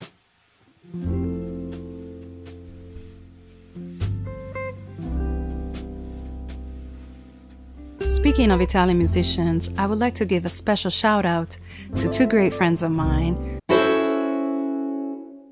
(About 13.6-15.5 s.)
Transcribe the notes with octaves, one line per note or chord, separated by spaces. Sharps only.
C#4 E4 F#4 A4 C5 C#5